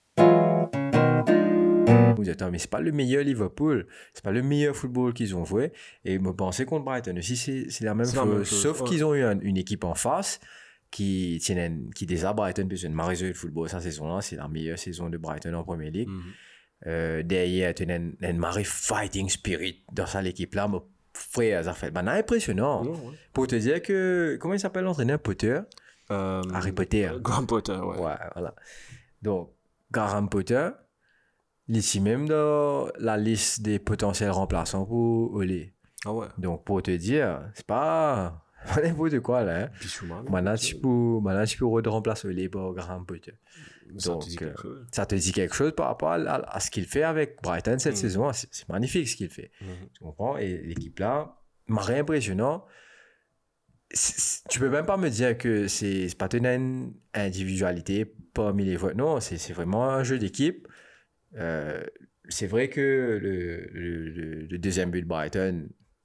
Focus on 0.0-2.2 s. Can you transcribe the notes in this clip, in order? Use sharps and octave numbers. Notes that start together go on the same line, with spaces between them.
E3 F#3 G#3 F4 G#4 D#5
C#3
B2 D#3 C5
F3 G#3 D4 D#4 F4
A#2 F#3 B3 A5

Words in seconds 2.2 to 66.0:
où, mais c'est pas le meilleur Liverpool, c'est pas le meilleur football qu'ils ont joué. Et me penser contre Brighton aussi, c'est c'est la même chose. Sauf qu'ils ont eu un- une équipe en face qui tiennent, qui déjà Brighton besoin de Marisol de football cette saison-là, c'est la meilleure saison de Brighton en Premier League. Mhm. Euh, derrière, tu as une, une Marie fighting spirit dans ça l'équipe là, mais frère, ça fait, ben, impressionnant. Pour te dire que, comment il s'appelle l'entraîneur Potter? Euh, Harry Potter. Graham Potter, ouais. Ouais, voilà. Donc, Graham Potter, ici même dans la liste des potentiels remplaçants pour Olé. Ah ouais. Donc, pour te dire, c'est pas n'importe quoi là. Hein. Maintenant, tu peux, maintenant, tu peux remplacer Olé par Graham Potter. Ça donc, te dit euh, chose. Ça te dit quelque chose par rapport à, à- à ce qu'il fait avec Brighton cette Mm. saison. C'est c'est magnifique ce qu'il fait. Mhm. Tu comprends? Et l'équipe là, m'a impressionnant. Tu peux même pas me dire que c'est pas une individualité parmi les voix. Non, c'est vraiment un jeu d'équipe. Euh, c'est vrai que le, le, deuxième but de Brighton,